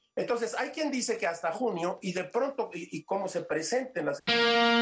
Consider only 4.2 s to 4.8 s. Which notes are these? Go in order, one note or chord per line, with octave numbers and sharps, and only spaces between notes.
A#3